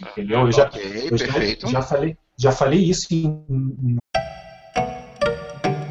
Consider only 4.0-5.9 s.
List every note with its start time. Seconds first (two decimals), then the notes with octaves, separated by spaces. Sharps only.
4.15 E5 G5
4.76 A3 B3
5.22 A#4 D5
5.64 D3 G3